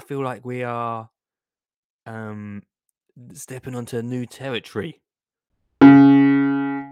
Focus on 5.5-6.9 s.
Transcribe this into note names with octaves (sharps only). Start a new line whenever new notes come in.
C#3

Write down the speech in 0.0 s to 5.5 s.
feel like we are um stepping onto new territory